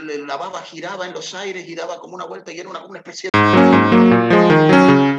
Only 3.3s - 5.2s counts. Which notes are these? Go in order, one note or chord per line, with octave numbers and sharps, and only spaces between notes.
G#2
F#3 A#3 C#4
G#2
F#3 A#3
A#2
F3 G#3
D#3
F#3 C#4
C#3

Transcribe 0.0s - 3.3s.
la baba giraba en los aires y daba como una vuelta y era una, especie